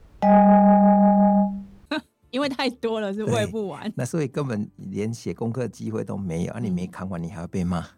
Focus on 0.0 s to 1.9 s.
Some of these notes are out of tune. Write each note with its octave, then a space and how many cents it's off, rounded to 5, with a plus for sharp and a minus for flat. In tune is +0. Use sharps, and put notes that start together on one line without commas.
G3 +5 D#5 +0 G#5 -5